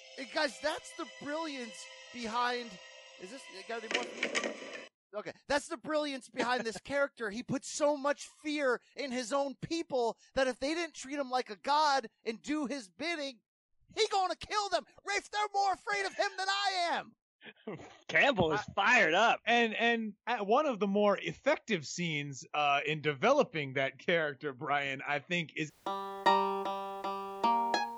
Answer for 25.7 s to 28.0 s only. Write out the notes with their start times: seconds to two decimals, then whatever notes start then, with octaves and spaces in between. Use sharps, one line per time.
25.86 G3
26.26 G3 A#5
26.65 G3
27.04 G3
27.44 A#3
27.74 G#5